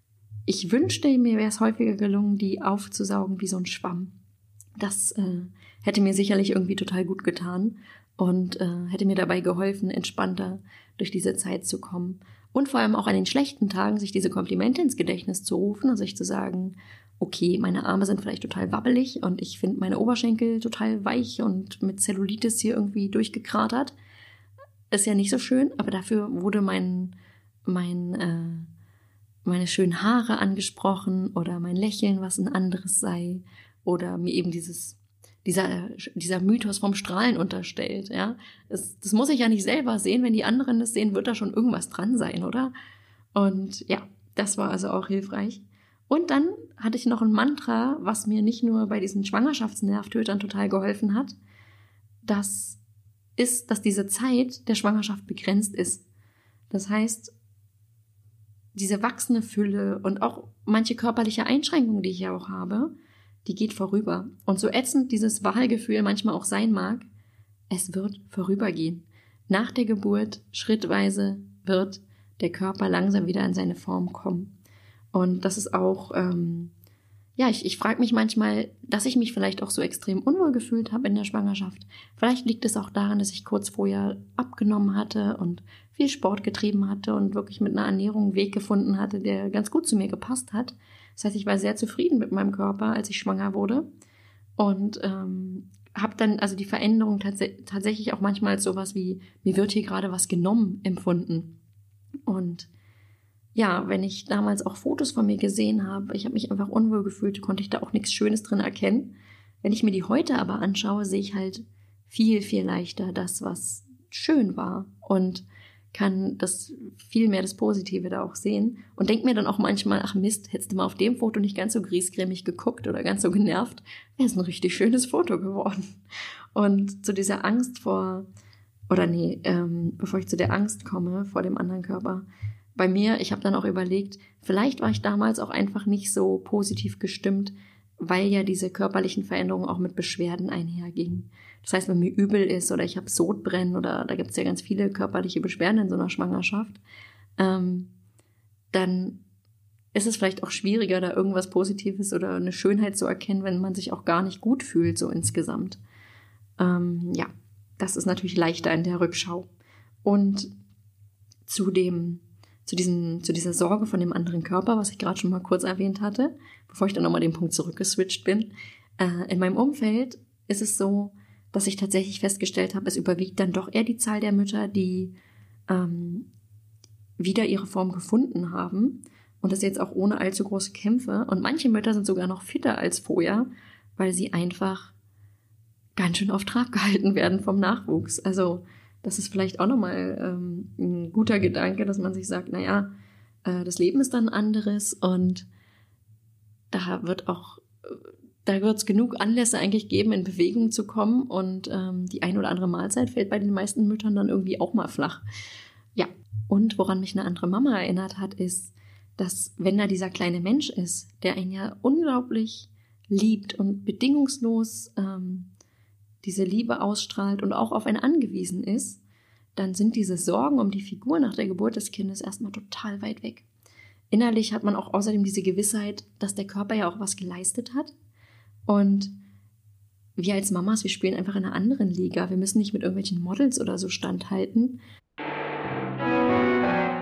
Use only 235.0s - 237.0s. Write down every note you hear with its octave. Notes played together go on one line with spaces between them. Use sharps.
F#2 D3
C2
B3 C#4 E4
A1 C3 F#4
F3 F#3 D5 G5 G#5